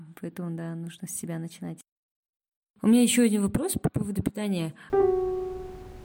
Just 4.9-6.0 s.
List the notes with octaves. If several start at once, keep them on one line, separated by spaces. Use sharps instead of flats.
G4
F#4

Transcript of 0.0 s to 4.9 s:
поэтому, да, нужно с себя начинать. У меня еще один вопрос по поводу питания.